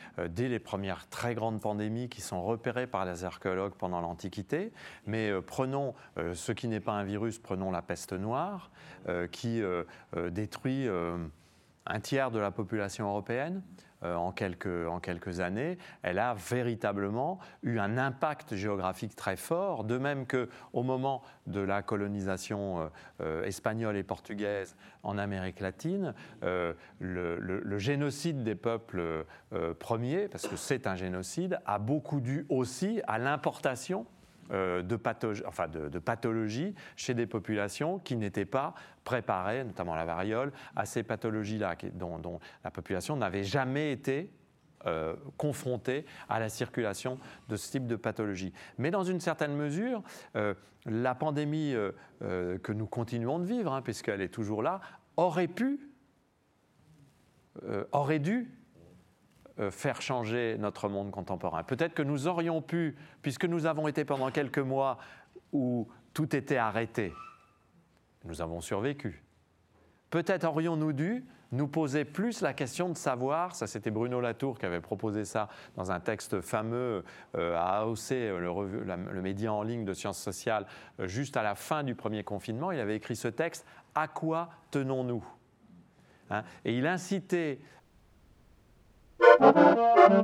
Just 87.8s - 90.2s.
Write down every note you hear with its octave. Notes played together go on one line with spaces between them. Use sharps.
F4 A#4 B4 D5 C6
D3 G#3 A#3 C4 C#4
F3 G3 D4 E4
A#3
F4 F#4 G#4 D5 F5
G3 A3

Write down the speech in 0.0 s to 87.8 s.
euh, dès les premières très grandes pandémies qui sont repérées par les archéologues pendant l'Antiquité. Mais euh, prenons euh, ce qui n'est pas un virus, prenons la peste noire, qui détruit un tiers de la population européenne. Euh, en, quelques, années, elle a véritablement eu un impact géographique très fort, de même qu'au moment de la colonisation euh, euh, espagnole et portugaise en Amérique latine, le, génocide des peuples premiers, parce que c'est un génocide, a beaucoup dû aussi à l'importation euh, de, de, pathologies chez des populations qui n'étaient pas préparées, notamment la variole, à ces pathologies-là, dont, la population n'avait jamais été euh, confrontée à la circulation de ce type de pathologie. Mais dans une certaine mesure, euh, la pandémie que nous continuons de vivre, hein, puisqu'elle est toujours là, aurait pu euh, aurait dû euh, faire changer notre monde contemporain. Peut-être que nous aurions pu, puisque nous avons été pendant quelques mois où tout était arrêté, nous avons survécu. Peut-être aurions-nous dû nous poser plus la question de savoir, ça c'était Bruno Latour qui avait proposé ça dans un texte fameux euh, à AOC, le, le, média en ligne de sciences sociales, euh, juste à la fin du premier confinement, il avait écrit ce texte, À quoi tenons-nous? Hein Et il incitait